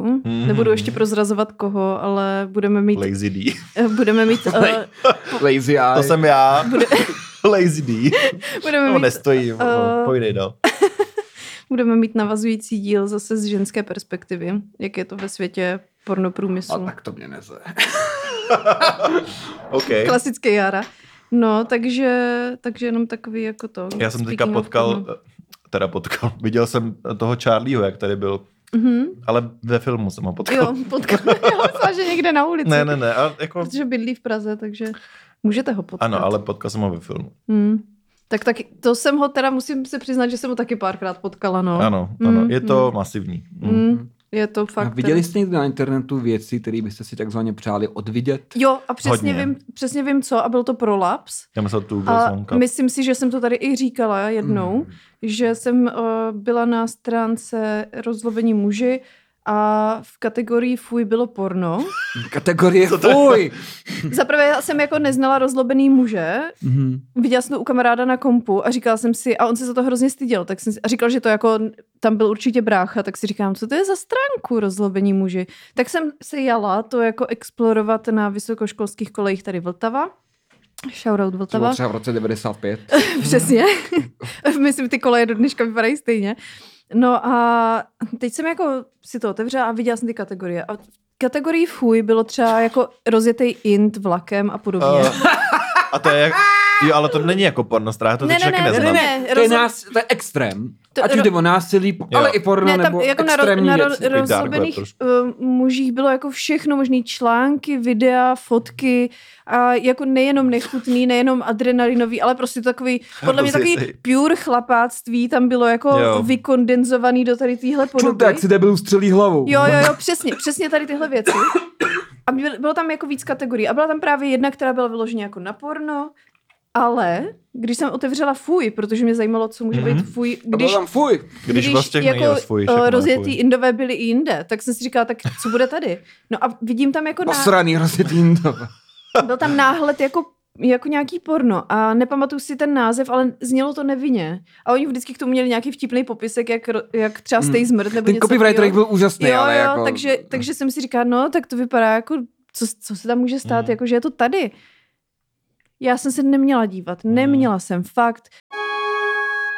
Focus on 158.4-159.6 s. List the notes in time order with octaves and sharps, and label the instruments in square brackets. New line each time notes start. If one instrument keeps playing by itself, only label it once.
[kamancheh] G#4 C#6 [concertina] G#5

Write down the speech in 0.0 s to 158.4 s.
Mhm. Mm. Nebudu ještě prozrazovat koho, ale budeme mít, Lazy D. uh, budeme mít, uh, Lazy eye. To jsem já. Lazy D. budeme No, mít nestojí. No, eh, pojdej dál. Budeme mít navazující díl zase z ženské perspektivy, jak je to ve světě A pornoprůmyslu. tak to mě neze. OK. Klasický Jara. No, takže, takže jenom takový jako to. Já jsem teďka potkal, porno. teda potkal, viděl jsem toho Charlieho, jak tady byl, Mhm. ale ve filmu jsem ho potkal. Jo, potkal. Já myslela, že někde na ulici. Ne, ne, ne, ale jako, Protože bydlí v Praze, takže můžete ho potkat. ano, ale potkal jsem ho ve filmu. Hmm. Tak, tak to jsem ho teda, musím se přiznat, že jsem ho taky párkrát potkala, no. Ano, ano, Mm, je to mm. masivní. Mm. Hmm. Je to A fakt. viděli jste někdy na internetu věci, které byste si takzvaně přáli odvidět? Jo, a přesně Hodně. vím, přesně vím co, a byl to prolaps. Já myslel tu A myslím si, že jsem to tady i říkala jednou, Mm. že jsem uh, byla na stránce rozlovení muži a v kategorii fuj bylo porno. Kategorie to fuj! Zaprvé já jsem jako neznala rozlobený muže, Mhm. viděla jsem to u kamaráda na kompu a říkala jsem si, a on se za to hrozně styděl, tak jsem si, a říkal, že to jako, tam byl určitě brácha, tak si říkám, co to je za stránku rozlobení muži. Tak jsem se jala to jako explorovat na vysokoškolských kolejích tady Vltava. Shoutout To Vltava. třeba v roce 95. Přesně. Myslím, ty koleje do dneška vypadají stejně. No a teď jsem jako si to otevřela a viděla jsem ty kategorie. A v kategorii fuj bylo třeba jako rozjetý int vlakem a podobně. Uh, a to je jak, jo, ale to není jako porno stránka, to Ne, ne, taky ne, neznám. ne, ne. to, je nás, to je extrém. To- Ať už jde o násilí, Jo. ale i porno, ne, tam nebo jako na, extrémní na ro, věci. web rozlobených uh, mužích bylo jako všechno možný články, videa, fotky a jako nejenom nechutný, nejenom adrenalinový, ale prostě takový, podle mě takový pure chlapáctví tam bylo jako Jo. vykondenzovaný do tady téhle podoby. Jak si debil střelí hlavou. Jo, jo, jo, přesně, přesně tady tyhle věci. A byl- bylo tam jako víc kategorií. A byla tam právě jedna, která byla vyloženě jako na porno, ale když jsem otevřela fuj, protože mě zajímalo, co může Mhm. být fuj, A bylo když, tam fuj. Když, vlastně není jako svůj, uh, rozjetý indové byli i jinde, tak jsem si říkala, tak co bude tady? No a vidím tam jako, ná, Posraný rozjetý to. byl tam náhled jako jako nějaký porno a nepamatuju si ten název, ale znělo to nevinně. A oni vždycky k tomu měli nějaký vtipný popisek, jak, jak třeba Hmm. stej zmrt nebo Ten něco copywriter byl úžasný, Jo, ale jo, jako... takže, takže jsem si říkala, no, tak to vypadá jako, co, co se tam může stát, Mm. jako, že je to tady. Já jsem se neměla dívat, neměla jsem, fakt.